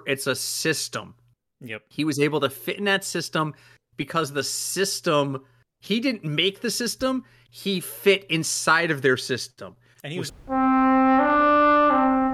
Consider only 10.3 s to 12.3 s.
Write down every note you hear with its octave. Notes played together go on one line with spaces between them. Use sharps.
C4
D4
C4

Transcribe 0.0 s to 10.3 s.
It's a system Yep. he was able to fit in that system because the system he didn't make the system he fit inside of their system And he As was